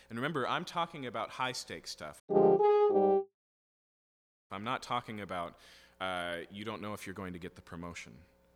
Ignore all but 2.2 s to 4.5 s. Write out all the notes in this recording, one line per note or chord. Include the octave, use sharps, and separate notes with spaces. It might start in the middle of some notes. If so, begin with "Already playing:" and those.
G2 D3 F3 G#3 G4
G#4
G#2 G3 G4